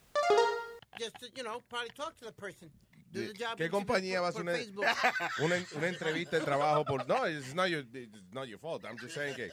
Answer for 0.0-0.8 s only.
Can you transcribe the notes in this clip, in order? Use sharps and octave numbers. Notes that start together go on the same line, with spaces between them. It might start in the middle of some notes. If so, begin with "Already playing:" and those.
D5
F5
G#4
A#4